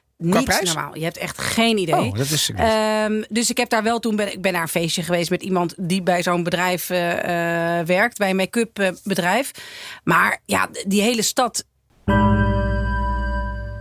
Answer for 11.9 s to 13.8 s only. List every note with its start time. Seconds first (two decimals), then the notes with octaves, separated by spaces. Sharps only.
12.07 A#1 G#2 G3 D5 B5 G6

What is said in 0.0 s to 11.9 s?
Niet normaal. Je hebt echt geen idee. Oh, dat is. Ehm, dus ik heb daar wel toen ben ik ben naar een feestje geweest met iemand die bij zo'n bedrijf eh, eh, werkt, bij een make-up eh, bedrijf. Maar ja, die hele stad